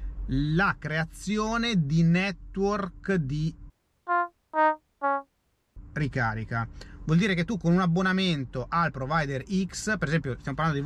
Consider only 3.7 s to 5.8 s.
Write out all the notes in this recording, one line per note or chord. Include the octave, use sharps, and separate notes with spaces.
F4
D#4
C#4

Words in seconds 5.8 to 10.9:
ricarica. Vuol dire che tu con un abbonamento al provider X, per esempio stiamo parlando di